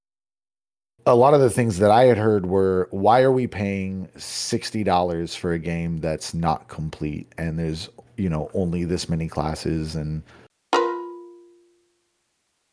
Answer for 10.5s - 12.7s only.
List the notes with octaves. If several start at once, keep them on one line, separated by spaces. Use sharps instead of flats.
F4 A#4 B4